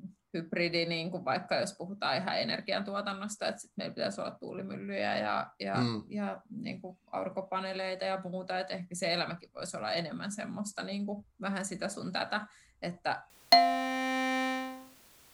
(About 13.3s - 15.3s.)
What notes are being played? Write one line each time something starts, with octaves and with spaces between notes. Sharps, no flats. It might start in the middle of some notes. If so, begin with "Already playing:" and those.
C4 F5